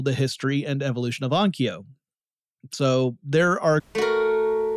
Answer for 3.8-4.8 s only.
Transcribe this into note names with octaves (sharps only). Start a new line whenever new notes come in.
A3 F#4 A#4